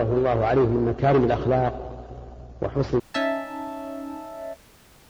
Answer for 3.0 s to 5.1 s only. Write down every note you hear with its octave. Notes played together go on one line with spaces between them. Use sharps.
C#4 D#4 E5 A5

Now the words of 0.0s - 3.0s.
الله عليه من مكارم الأخلاق وحسن